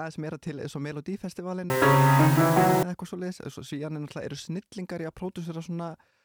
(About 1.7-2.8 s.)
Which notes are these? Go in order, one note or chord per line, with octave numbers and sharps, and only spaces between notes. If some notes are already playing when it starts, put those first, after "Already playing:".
Already playing: C3 C4
C#3 C#4
D#3 D#4
E3 E4
F#3 F#4